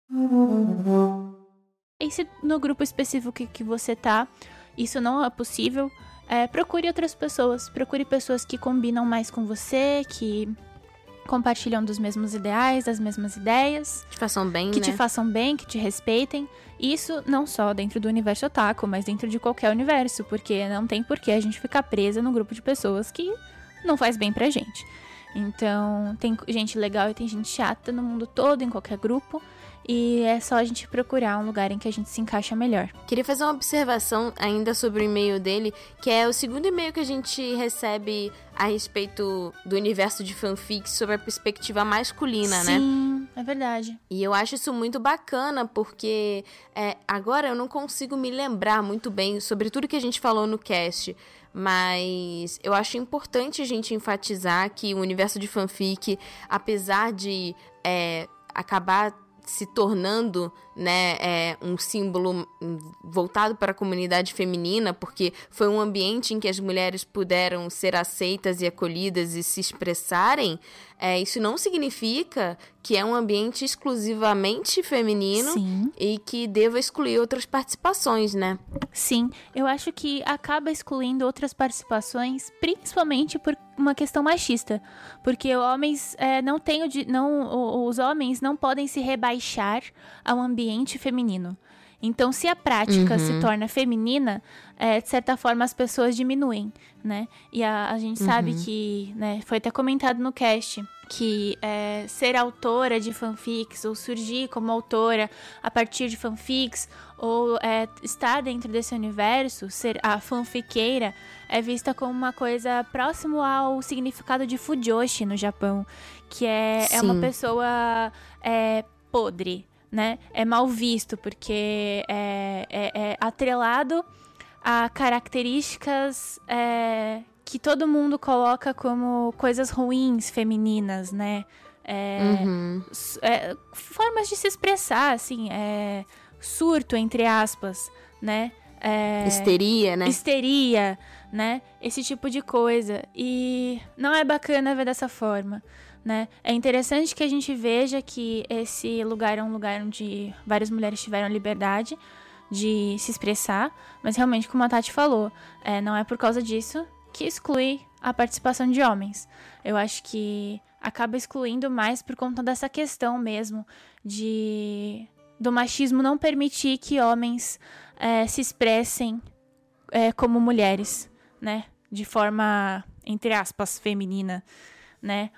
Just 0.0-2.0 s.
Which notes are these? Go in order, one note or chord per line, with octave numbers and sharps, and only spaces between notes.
C4
B3
A3
F#3
F#3
G3